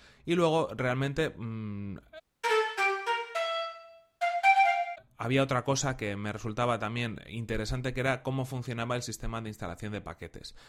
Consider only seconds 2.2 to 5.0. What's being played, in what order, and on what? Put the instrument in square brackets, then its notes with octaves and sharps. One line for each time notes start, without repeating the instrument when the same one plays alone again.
[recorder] A#4
A4
G4
A#4
E5
F5
G5
G5
F5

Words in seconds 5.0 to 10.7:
había otra cosa que me resultaba también interesante, que era cómo funcionaba el sistema de instalación de paquetes.